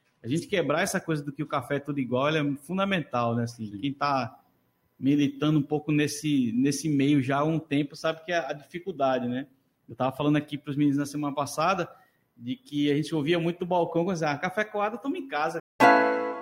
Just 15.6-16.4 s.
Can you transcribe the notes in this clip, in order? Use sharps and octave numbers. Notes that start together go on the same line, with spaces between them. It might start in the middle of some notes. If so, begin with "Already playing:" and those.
A3 C#4 E4 B4 F5